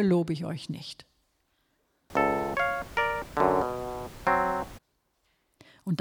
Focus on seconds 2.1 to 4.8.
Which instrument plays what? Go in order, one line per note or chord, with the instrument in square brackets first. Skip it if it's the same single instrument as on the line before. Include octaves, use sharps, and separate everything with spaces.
[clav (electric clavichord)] C#2 A4
C#5 F5
A#4 D5
F#2 D3
B2
F#3 C4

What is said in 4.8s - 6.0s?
Und